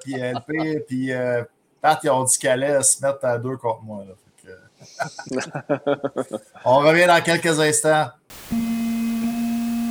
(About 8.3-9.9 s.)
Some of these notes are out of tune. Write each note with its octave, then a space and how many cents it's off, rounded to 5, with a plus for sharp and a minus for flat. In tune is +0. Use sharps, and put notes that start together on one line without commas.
A#3 -25
A#3 +5